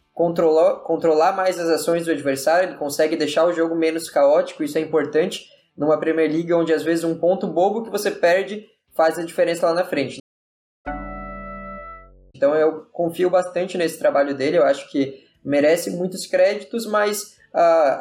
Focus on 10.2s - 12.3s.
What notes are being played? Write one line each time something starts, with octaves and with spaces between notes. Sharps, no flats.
F#1 G3 C#4 D4 E5 F#5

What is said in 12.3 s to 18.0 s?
Então eu confio bastante nesse trabalho dele, eu acho que merece muitos créditos, mas uh,